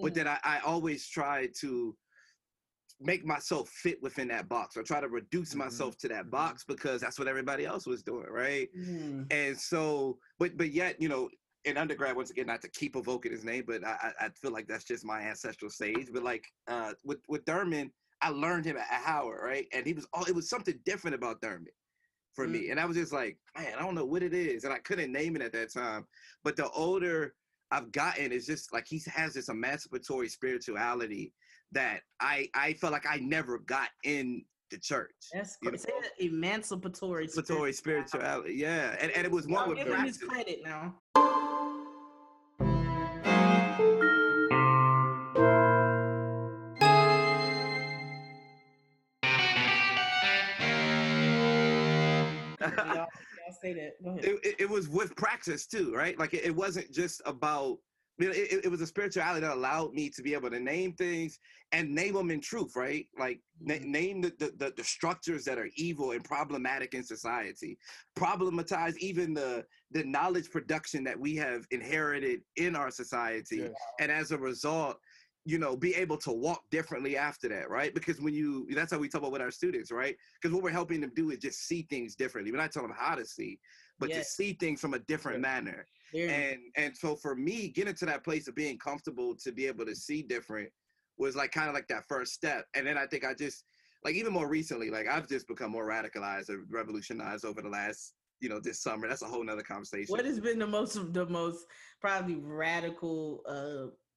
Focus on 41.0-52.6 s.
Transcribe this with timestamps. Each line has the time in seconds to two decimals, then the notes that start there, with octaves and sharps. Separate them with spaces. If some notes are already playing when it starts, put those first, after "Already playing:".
41.15 D4 C5
42.60 G#1 C3 E3 E4
43.23 F#3 G#3 A#3 D#4 G#4 C5 F5
43.79 A4
44.01 D#4 F6 A#6
44.51 C3
45.35 A#2 E4 A#4 C5
46.81 D3 A3 C4 G#4 G#5 D#6 C7 E7
49.24 C3
49.39 F#4
49.56 B2
49.68 G4
49.97 F#5
50.22 G3
50.60 D#3 A#3